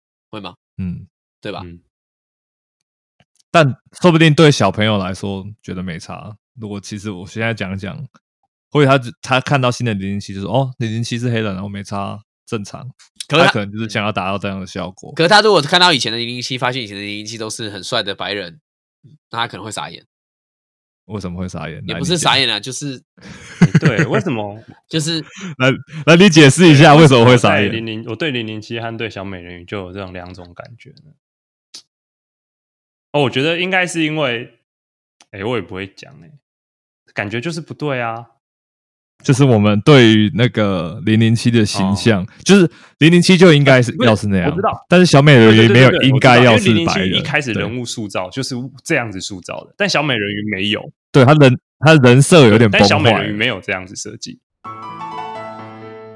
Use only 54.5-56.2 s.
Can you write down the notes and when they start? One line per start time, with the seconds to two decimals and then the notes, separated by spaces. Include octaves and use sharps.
54.64 A2 C#6 E6
54.82 B5 D6
54.89 E3
55.00 A5 C#6
55.11 A3 B5
55.18 F#5 A5
55.35 A2 E5
55.59 A2
55.82 A3